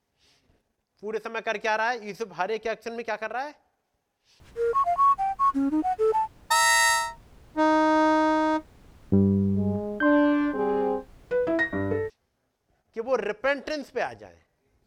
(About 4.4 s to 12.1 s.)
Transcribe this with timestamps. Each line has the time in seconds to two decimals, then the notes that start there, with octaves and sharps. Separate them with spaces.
4.57 A#4
4.74 C#6
4.85 F5
4.97 C#6
5.18 G5
5.39 C#6
5.54 C#4
5.71 D#4
5.83 F#5
5.99 A4
6.13 A5
6.51 E5 A#5
7.57 D#4
9.12 G2 G3
9.55 G#3
10.00 D4 C6 G6
10.53 G3 C4 G#4
11.31 B4
11.47 E4
11.59 A#6
11.73 G2
11.91 A4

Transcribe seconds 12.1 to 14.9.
कि वो रिपेंटेंस पे आ जाए।